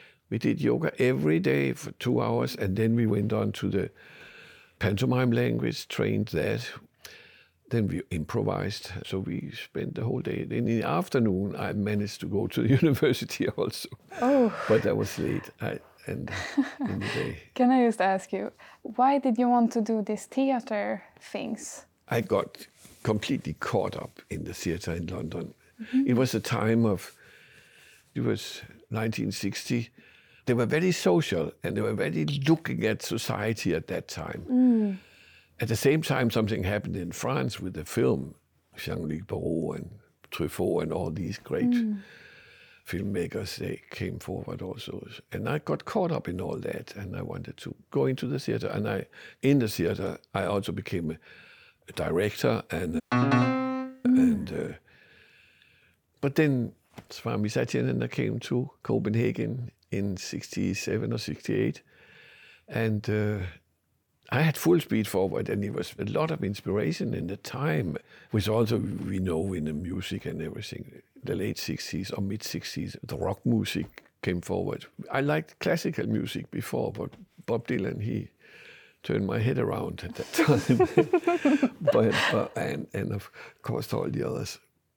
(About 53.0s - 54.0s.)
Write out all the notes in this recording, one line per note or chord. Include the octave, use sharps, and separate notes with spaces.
B2
C#3
B2
C4